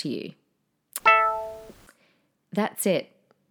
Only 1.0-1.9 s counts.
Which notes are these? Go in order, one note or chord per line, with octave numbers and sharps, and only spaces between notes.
A4 E5